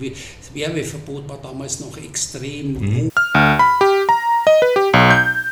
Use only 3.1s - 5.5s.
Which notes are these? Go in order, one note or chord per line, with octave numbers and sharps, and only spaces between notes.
F6
D2
B5
G4
A#5
D#5
B4
G4
B1
G6